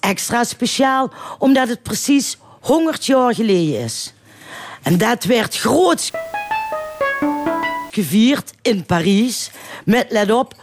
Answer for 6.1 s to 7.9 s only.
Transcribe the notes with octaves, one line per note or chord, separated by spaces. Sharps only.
E5
G#5
A5
D#5
C#5
D4
E4
B5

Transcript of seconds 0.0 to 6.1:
extra speciaal, omdat het precies 100 jaar geleden is. En dat werd groots